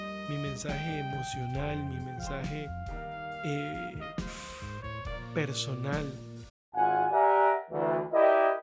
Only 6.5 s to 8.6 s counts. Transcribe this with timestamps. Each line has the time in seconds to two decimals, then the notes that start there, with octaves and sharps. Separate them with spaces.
6.74 G#1 F4 F#5 G#5
7.11 G4 A#4 D5 E5 F#5 G#5
7.71 D2 E3
8.13 E4 G4 A#4 D5 D#5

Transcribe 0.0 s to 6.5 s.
mi mensaje emocional, mi mensaje eh, personal